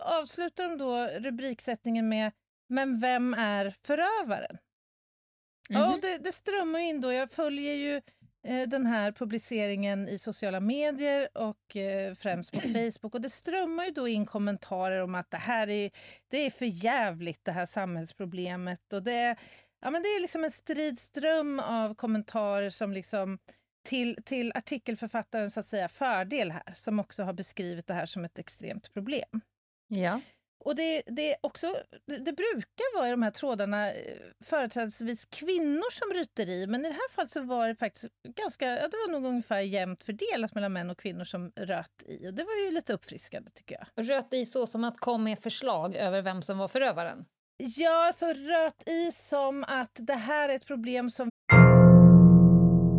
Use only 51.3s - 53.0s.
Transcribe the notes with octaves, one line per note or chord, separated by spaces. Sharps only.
E1 F3 A#4 F6 A6 C7